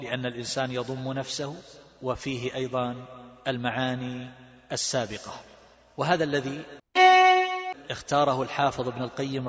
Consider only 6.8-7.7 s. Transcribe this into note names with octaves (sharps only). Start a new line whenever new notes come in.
F#4